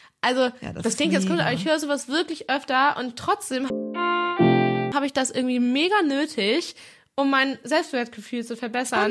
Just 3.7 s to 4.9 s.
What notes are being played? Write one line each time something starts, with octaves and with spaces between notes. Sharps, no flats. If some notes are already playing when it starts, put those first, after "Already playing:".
Already playing: A3 D4 G4 C5
F4
C3 F3 A3 D4 F4 G4